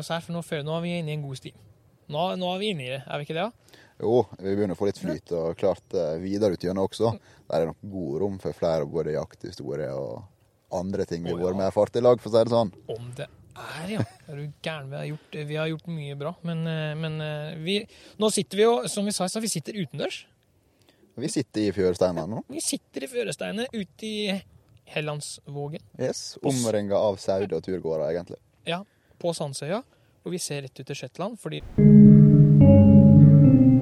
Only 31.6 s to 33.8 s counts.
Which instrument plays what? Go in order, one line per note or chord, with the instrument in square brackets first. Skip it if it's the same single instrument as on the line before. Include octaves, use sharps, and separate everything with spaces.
[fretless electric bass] D3 [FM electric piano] G#3
[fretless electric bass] D3
D3
[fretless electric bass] G2 [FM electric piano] C#4
[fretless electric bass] D3
D3
[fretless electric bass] B2 [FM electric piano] C4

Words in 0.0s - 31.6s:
oss her, for nå, før, nå er vi inne i en god stim. Nå, nå er vi inne i det, er vi ikke det? da? Jo, vi begynner å få litt flyt, og klart eh, videre ut gjennom også. Der er nok god rom for flere både jakthistorie og andre ting vi har oh, ja. med erfart i lag, for å si det sånn. Om det er, ja. Er du gæren? Vi har gjort, vi har gjort mye bra. Men, eh, men eh, vi, nå sitter vi jo, som vi sa i stad, vi sitter utendørs. Vi sitter i fjøresteinene nå. Vi sitter i fjøresteinene ute i Hellandsvågen. Yes, Omringa av sauer og turgåere, egentlig. Ja, på Sandsøya. Og vi ser rett ut til Shetland, fordi